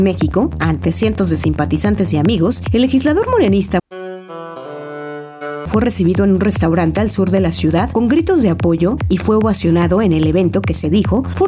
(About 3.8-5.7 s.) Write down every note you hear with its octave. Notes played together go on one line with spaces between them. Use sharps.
F#3
E3
C3
D3
D3